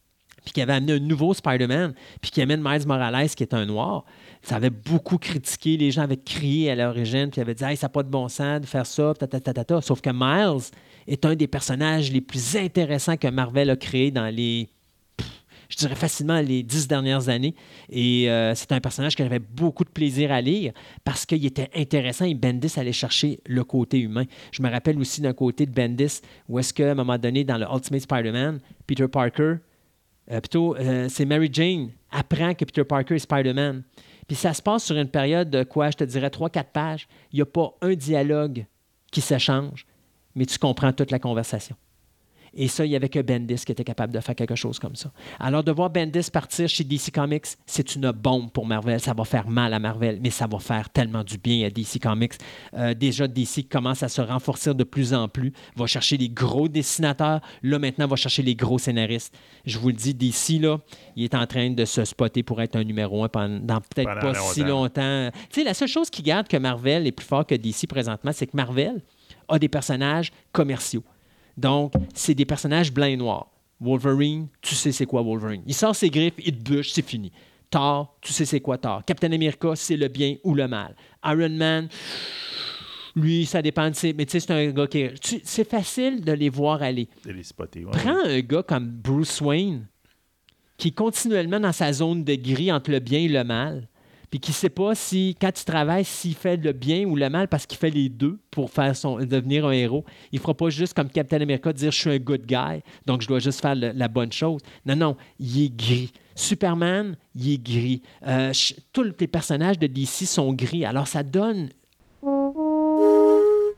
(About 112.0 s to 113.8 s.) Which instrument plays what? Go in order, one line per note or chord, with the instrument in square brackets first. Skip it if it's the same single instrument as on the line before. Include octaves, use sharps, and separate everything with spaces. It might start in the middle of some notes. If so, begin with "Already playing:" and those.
[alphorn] C#4
D#4
[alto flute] G#4